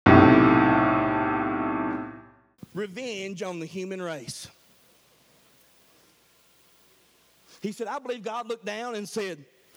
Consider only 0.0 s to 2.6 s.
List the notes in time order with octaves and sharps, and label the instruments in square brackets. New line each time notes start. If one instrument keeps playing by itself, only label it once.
[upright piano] B1 A2 C3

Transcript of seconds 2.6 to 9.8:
revenge on the human race. He said, I believe God looked down and said,